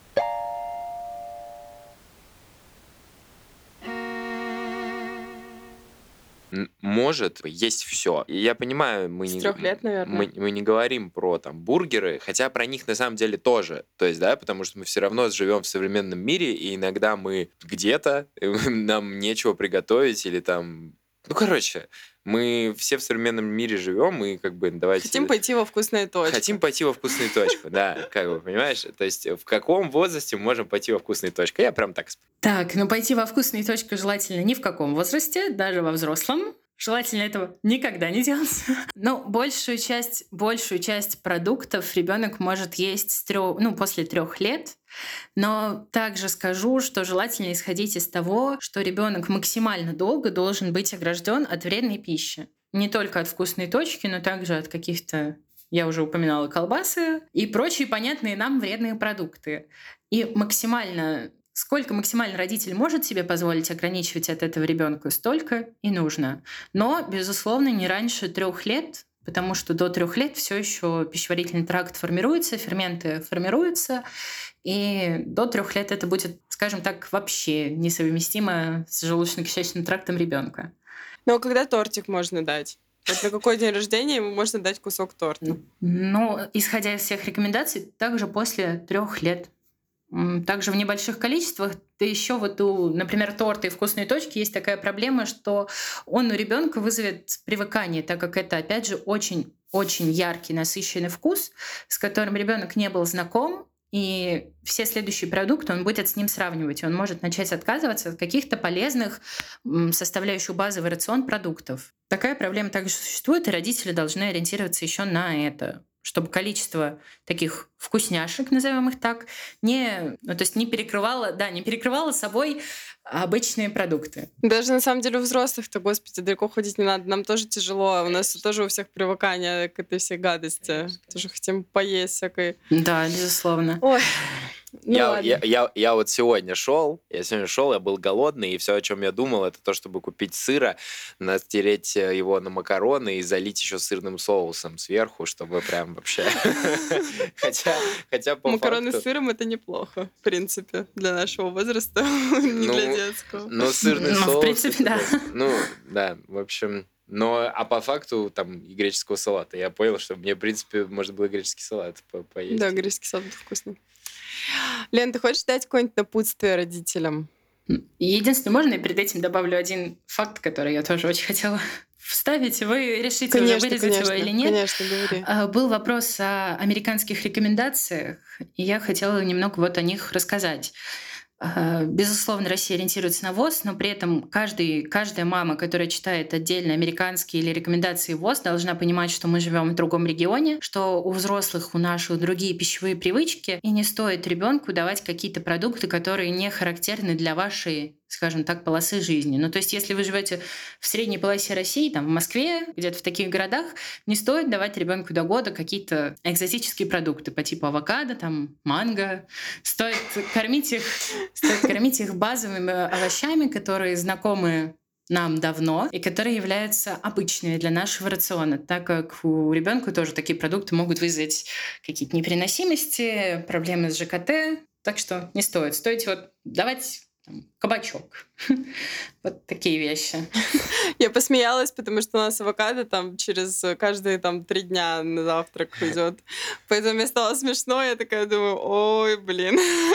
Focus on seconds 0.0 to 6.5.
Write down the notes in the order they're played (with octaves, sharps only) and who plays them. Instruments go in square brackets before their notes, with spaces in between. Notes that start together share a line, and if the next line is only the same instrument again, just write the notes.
[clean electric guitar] C#5 D5 F5 F#5 G#5 A#5
[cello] A#3 F#4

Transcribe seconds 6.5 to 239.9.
может есть все. И я понимаю, мы С не, лет, наверное. мы, мы не говорим про там бургеры, хотя про них на самом деле тоже. То есть, да, потому что мы все равно живем в современном мире, и иногда мы где-то, нам нечего приготовить, или там ну, короче, мы все в современном мире живем, и как бы давайте... Хотим пойти во вкусную точку. Хотим пойти во вкусную точку, да, как бы, понимаешь? То есть в каком возрасте мы можем пойти во вкусную точку? Я прям так... Так, ну пойти во вкусную точку желательно ни в каком возрасте, даже во взрослом. Желательно этого никогда не делать. Но большую часть, большую часть продуктов ребенок может есть с трех, ну, после трех лет. Но также скажу, что желательно исходить из того, что ребенок максимально долго должен быть огражден от вредной пищи. Не только от вкусной точки, но также от каких-то я уже упоминала колбасы и прочие понятные нам вредные продукты. И максимально Сколько максимально родитель может себе позволить ограничивать от этого ребенка, столько и нужно. Но, безусловно, не раньше трех лет, потому что до трех лет все еще пищеварительный тракт формируется, ферменты формируются, и до трех лет это будет, скажем так, вообще несовместимо с желудочно-кишечным трактом ребенка. Ну, а когда тортик можно дать? Вот на какой день рождения ему можно дать кусок торта? Ну, исходя из всех рекомендаций, также после трех лет. Также в небольших количествах. Да еще вот у, например, торта и вкусной точки есть такая проблема, что он у ребенка вызовет привыкание, так как это, опять же, очень очень яркий, насыщенный вкус, с которым ребенок не был знаком, и все следующие продукты он будет с ним сравнивать. И он может начать отказываться от каких-то полезных составляющих базовый рацион продуктов. Такая проблема также существует, и родители должны ориентироваться еще на это чтобы количество таких вкусняшек, назовем их так, не, ну, то есть не перекрывало, да, не перекрывало собой обычные продукты. Даже на самом деле у взрослых-то, господи, далеко ходить не надо. Нам тоже тяжело. У нас тоже у всех привыкание к этой всей гадости. Конечно. Тоже хотим поесть всякой. Да, безусловно. Ой. Ну, я, я, я, я вот сегодня шел, я сегодня шел, я был голодный, и все, о чем я думал, это то, чтобы купить сыра, натереть э, его на макароны и залить еще сырным соусом сверху, чтобы прям вообще... Хотя, хотя по Макароны с сыром это неплохо, в принципе, для нашего возраста, не для Ну, детского. Но сырный Ну, в соус... принципе, это да. просто- Ну, да, в общем... Но, а по факту, там, и греческого салата. Я понял, что мне, в принципе, можно было греческий салат по- поесть. Да, греческий салат вкусный. Лен, ты хочешь дать какое-нибудь напутствие родителям? Единственное, можно я перед этим добавлю один факт, который я тоже очень хотела вставить. Вы решите уже Конечно, вырезать конечно, его или нет. конечно, говори. А, Был вопрос о американских рекомендациях, и я хотела немного вот о них рассказать. А, Безусловно, Россия ориентируется на ВОЗ, но при этом каждый, каждая мама, которая читает отдельно американские или рекомендации ВОЗ, должна понимать, что мы живем в другом регионе, что у взрослых, у наших другие пищевые привычки, и не стоит ребенку давать какие-то продукты, которые не характерны для вашей скажем так, полосы жизни. Ну, то есть, если вы живете в средней полосе России, там, в Москве, где-то в таких городах, не стоит давать ребенку до года какие-то экзотические продукты по типу авокадо, там, манго. Стоит кормить их, стоит кормить их базовыми овощами, которые знакомы нам давно и которые являются обычными для нашего рациона, так как у ребенка тоже такие продукты могут вызвать какие-то непереносимости, проблемы с ЖКТ, так что не стоит. Стоит вот давать там, кабачок. Вот такие вещи. Я посмеялась, потому что у нас авокадо там через каждые там три дня на завтрак идет. Поэтому мне стало смешно, я такая думаю, ой, блин.